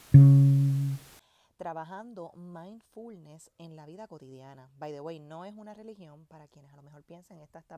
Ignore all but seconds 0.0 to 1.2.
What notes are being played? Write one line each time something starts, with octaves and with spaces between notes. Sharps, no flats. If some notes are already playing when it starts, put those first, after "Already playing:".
C#3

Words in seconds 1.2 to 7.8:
trabajando mindfulness en la vida cotidiana. By the way, no es una religión para quienes a lo mejor piensen, esta está